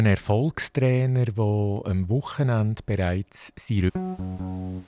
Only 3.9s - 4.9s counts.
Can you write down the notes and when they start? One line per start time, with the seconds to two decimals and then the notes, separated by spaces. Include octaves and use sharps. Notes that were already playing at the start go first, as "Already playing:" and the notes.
3.95 F#3
4.19 F#2
4.39 F#2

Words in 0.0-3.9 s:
einen Erfolgstrainer, der am Wochenende bereits seinen